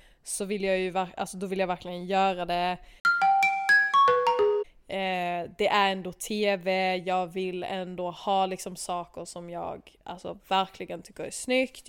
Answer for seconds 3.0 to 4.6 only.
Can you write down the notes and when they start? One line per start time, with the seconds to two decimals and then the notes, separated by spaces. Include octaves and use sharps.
3.05 F6
3.22 G5
3.43 D7
3.69 G#6
3.94 C#6
4.08 B4
4.27 A#5
4.39 G#4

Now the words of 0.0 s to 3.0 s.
så vill jag ju, alltså då vill jag verkligen göra det.